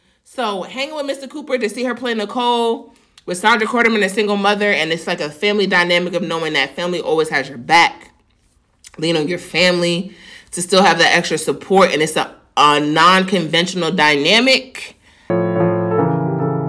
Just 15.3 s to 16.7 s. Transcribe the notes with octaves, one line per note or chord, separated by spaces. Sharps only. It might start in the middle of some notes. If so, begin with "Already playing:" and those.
Already playing: A2 F3 C#5
A2 F3 C#5
A4
C#3 E3 A#4
G4
C#3 E3 A4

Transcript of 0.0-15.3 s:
So, hanging with Mr. Cooper to see her play Nicole with Saundra Quarterman, a single mother, and it's like a family dynamic of knowing that family always has your back. Lean on your family to still have that extra support, and it's a, a non conventional dynamic